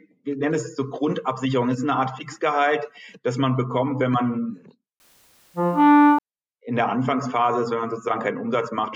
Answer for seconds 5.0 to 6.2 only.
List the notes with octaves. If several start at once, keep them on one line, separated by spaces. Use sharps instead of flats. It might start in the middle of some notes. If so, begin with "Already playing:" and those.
F3
D4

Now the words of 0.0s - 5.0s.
wir nennen es so Grundabsicherung. Es ist eine Art Fixgehalt, das man bekommt, wenn man